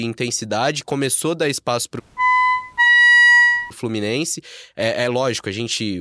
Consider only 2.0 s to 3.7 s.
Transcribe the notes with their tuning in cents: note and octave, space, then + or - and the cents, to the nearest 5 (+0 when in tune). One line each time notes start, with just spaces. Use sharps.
B5 +30
B5 -40